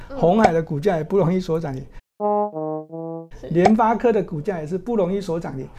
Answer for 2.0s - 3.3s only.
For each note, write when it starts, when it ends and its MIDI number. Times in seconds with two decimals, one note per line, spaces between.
2.20 2.43 56
2.54 2.78 51
2.91 3.22 52